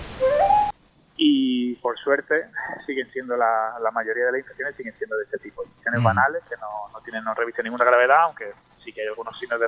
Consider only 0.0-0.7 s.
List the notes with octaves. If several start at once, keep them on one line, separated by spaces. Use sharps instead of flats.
C5
D5
G5
G#5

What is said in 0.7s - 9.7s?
y por suerte siguen siendo la, la, mayoría de las infecciones siguen siendo de este tipo, infecciones banales que no, no tienen no revisten ninguna gravedad, aunque sí que hay algunos signos de